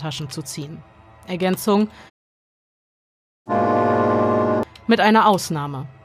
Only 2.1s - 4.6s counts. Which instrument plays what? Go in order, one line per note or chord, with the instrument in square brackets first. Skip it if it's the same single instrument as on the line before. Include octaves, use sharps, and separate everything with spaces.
[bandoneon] G#2 B2 G#3 A#3 D4 F4